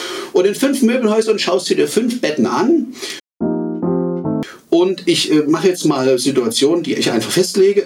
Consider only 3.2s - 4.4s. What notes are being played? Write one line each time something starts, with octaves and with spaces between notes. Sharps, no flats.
F3 A#3 D#4 G4
F3 C4 G4
D#3 A3 C4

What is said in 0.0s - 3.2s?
Und in fünf Möbelhäusern schaust du dir fünf Betten an.